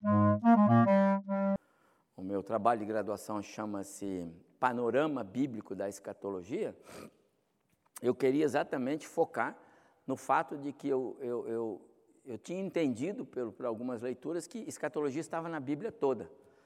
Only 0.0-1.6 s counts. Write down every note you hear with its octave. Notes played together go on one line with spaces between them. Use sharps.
G#2 G#3
A#3
G#3
A#2 A#3
G3
G3